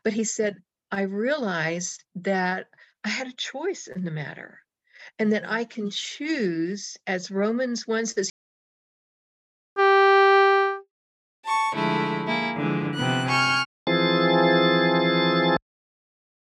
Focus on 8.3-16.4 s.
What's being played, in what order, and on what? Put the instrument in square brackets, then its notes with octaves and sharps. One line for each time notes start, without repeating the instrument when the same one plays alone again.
[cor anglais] G4
[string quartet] A5 C#6
D3 F3 G#3 A3 E4
A#3 E4 G#4
D3 E3 F3 G#3
C3 F3 B3 F#6
G#5 C#6 F6 G6
[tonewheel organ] E3 F3 C4 G#4 A6